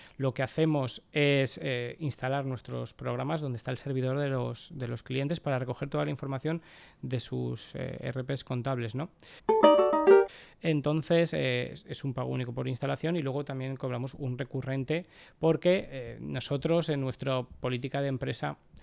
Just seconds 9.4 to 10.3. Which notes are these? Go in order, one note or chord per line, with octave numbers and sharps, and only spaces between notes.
A4
D#4 D5
F#4 A4
D#4
G4 A#4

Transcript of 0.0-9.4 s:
lo que hacemos es eh, instalar nuestros programas donde está el servidor de los, de los clientes para recoger toda la información de sus RPs contables. ¿no?